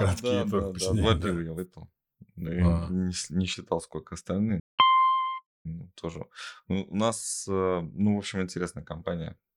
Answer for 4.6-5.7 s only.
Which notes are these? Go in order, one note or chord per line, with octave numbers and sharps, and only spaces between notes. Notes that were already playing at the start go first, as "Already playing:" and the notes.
C6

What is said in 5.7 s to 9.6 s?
Ну, тоже. Ну, у нас, э, ну, в общем, интересная компания